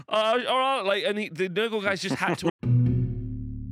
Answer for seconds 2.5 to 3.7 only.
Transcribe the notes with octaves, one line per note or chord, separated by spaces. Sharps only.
B2
D1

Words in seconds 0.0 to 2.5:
Uh, all right. Like, and he, the Nurgle guys just had to